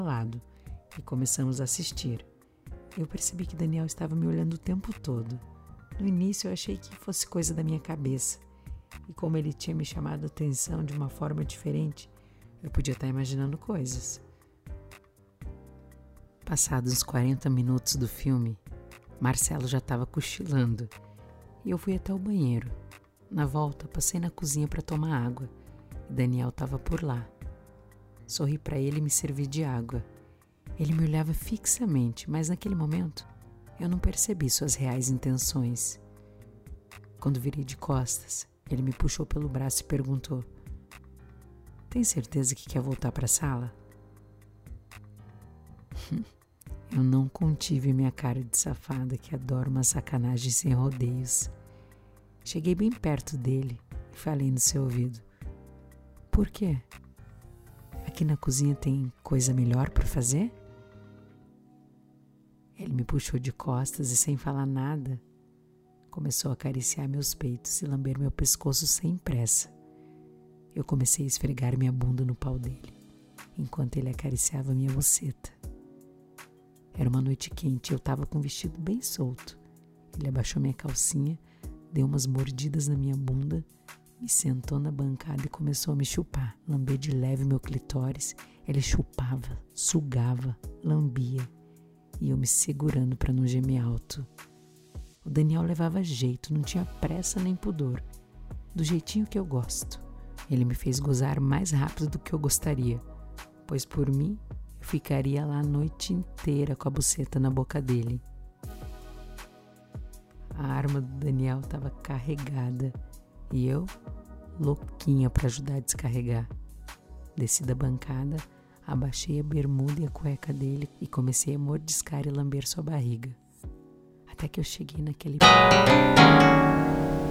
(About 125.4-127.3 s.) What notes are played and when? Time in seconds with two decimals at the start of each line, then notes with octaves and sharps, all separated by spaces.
125.41 A#2 F#3 G#3 B4 D#5 A#5
125.71 G3
125.86 C3 D4
126.16 D3 D#3 F#3 G#3 A#3 C#4
126.40 F#4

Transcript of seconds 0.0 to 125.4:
lado, e começamos a assistir. Eu percebi que Daniel estava me olhando o tempo todo. No início eu achei que fosse coisa da minha cabeça, e como ele tinha me chamado a atenção de uma forma diferente, eu podia estar imaginando coisas. Passados uns 40 minutos do filme, Marcelo já estava cochilando e eu fui até o banheiro. Na volta, passei na cozinha para tomar água e Daniel estava por lá. Sorri para ele e me servi de água. Ele me olhava fixamente, mas naquele momento eu não percebi suas reais intenções. Quando virei de costas, ele me puxou pelo braço e perguntou: Tem certeza que quer voltar para a sala? Eu não contive minha cara de safada que adora uma sacanagem sem rodeios. Cheguei bem perto dele e falei no seu ouvido: Por quê? Aqui na cozinha tem coisa melhor para fazer? Ele me puxou de costas e, sem falar nada, começou a acariciar meus peitos e lamber meu pescoço sem pressa. Eu comecei a esfregar minha bunda no pau dele, enquanto ele acariciava minha buceta. Era uma noite quente e eu estava com o vestido bem solto. Ele abaixou minha calcinha, deu umas mordidas na minha bunda, me sentou na bancada e começou a me chupar. Lamber de leve meu clitóris. Ele chupava, sugava, lambia e eu me segurando para não gemer alto. O Daniel levava jeito, não tinha pressa nem pudor. Do jeitinho que eu gosto. Ele me fez gozar mais rápido do que eu gostaria, pois por mim ficaria lá a noite inteira com a buceta na boca dele. A arma do Daniel estava carregada e eu, louquinha para ajudar a descarregar. Desci da bancada, abaixei a bermuda e a cueca dele e comecei a mordiscar e lamber sua barriga. Até que eu cheguei naquele